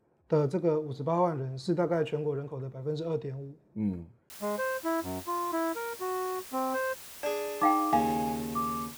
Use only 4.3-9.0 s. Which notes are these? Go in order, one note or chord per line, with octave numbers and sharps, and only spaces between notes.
G#3
C5
E4
F#2
F4
E4
A#4
F#4
C4
C5
D4 G#4 D5
D#4 F5 G5 D6
D#2 C#3 F5 G#5
D6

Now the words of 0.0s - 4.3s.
的这个五十八万人是大概全国人口的百分之二点五，嗯，